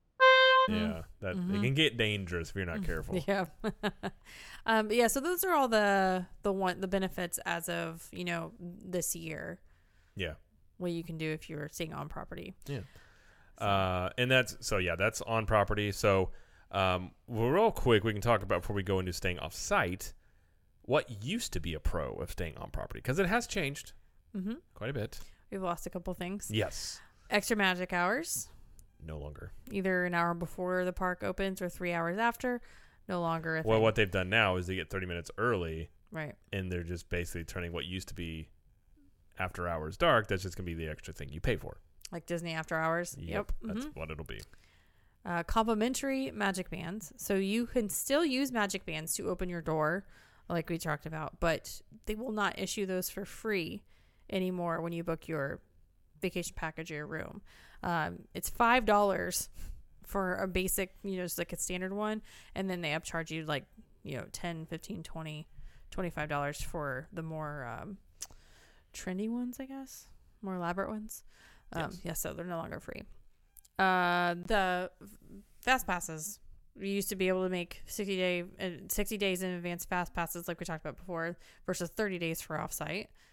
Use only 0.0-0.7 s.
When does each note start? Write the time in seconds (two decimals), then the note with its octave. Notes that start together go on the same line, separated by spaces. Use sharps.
0.21 C5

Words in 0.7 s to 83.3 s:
Yeah, that it can get dangerous if you're not careful. Yeah. um, yeah. So those are all the the one the benefits as of you know this year. Yeah. What you can do if you're staying on property. Yeah. Uh, and that's so yeah, that's on property. So um, well, real quick, we can talk about before we go into staying off site. What used to be a pro of staying on property because it has changed Mm-hmm. quite a bit. We've lost a couple things. Yes, Extra magic hours, no longer. either an hour before the park opens or three hours after. No longer. Well, what they've done now is they get 30 minutes early, right. and they're just basically turning what used to be after hours dark. That's just gonna be the extra thing you pay for. Like Disney after hours. Yep. that's Mhm. what it'll be. uh, complimentary magic bands. So you can still use magic bands to open your door like we talked about, but they will not issue those for free anymore when you book your vacation package or your room. Um, it's five dollars for a basic, you know, just like a standard one, and then they upcharge you like, you know, 10, 15, 20, 25 dollars for the more um, trendy ones, I guess, more elaborate ones. Um, Yes. yeah, so they're no longer free. Uh, the fast passes. We used to be able to make 60 day uh, 60 days in advance fast passes like we talked about before versus 30 days for offsite.